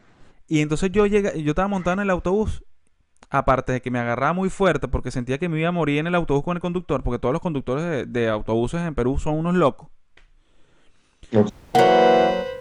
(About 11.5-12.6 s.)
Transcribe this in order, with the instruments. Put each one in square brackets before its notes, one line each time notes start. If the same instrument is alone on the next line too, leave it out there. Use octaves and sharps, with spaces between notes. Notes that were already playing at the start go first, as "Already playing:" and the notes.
[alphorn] E3 [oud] F#3 A#3 [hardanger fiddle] B4 C5 [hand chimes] F#5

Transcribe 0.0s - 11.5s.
Y entonces yo llegué, yo estaba montado en el autobús, aparte de que me agarraba muy fuerte porque sentía que me iba a morir en el autobús con el conductor, porque todos los conductores de, de autobuses en Perú son unos locos. Ok.